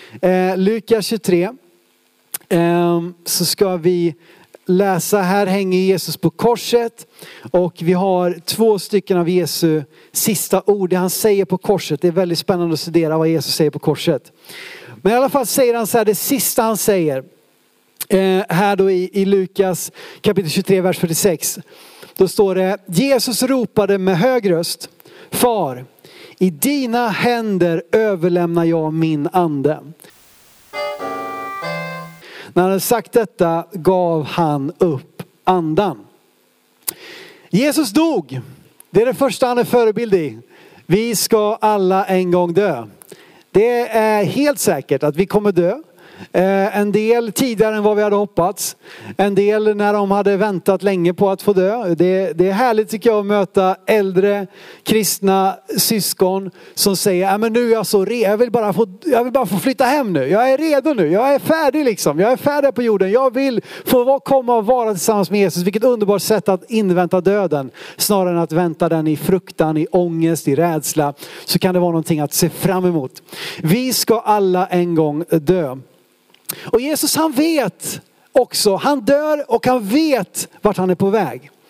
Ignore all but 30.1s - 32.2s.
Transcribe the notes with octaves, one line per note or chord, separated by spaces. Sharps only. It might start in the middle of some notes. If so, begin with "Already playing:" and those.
D4 F#4 G#4 D5
F#2 A2 C3 G4
E3 C5 D5 F#5